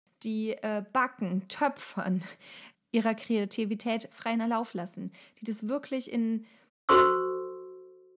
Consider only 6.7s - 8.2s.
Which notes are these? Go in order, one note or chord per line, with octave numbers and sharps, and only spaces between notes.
F#4 A4 C5 C6 C#6 E6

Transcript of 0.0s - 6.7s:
die äh, backen, töpfern, ihrer Kreativität freien Lauf lassen, die das wirklich in,